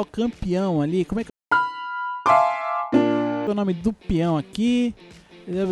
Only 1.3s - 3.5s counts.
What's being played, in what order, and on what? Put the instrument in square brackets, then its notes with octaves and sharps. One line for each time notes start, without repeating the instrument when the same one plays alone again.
[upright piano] B5 F6
E5 F5 G#5 A5 C6 D6
A#2 D4